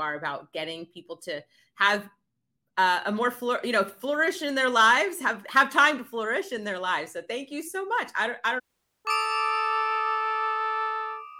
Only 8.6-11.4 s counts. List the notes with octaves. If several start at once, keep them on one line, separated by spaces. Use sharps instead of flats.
A4 D6 D#6 D7